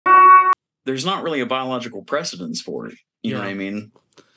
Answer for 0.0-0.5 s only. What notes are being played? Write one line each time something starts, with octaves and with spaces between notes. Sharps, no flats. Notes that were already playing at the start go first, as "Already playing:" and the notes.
F#4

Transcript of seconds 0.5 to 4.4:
there's not really a biological precedence for it. You know what I mean?